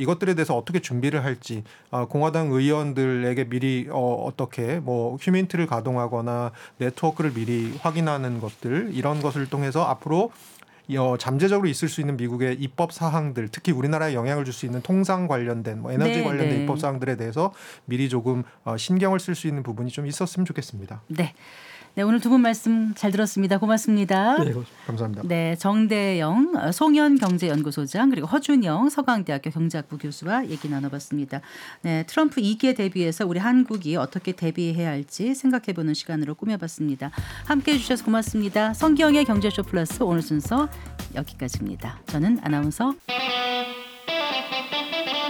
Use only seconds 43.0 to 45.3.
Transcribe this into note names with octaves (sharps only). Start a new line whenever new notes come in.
B3
C4
B3
E4
D4
C4
C4
D4
E4
C4
D4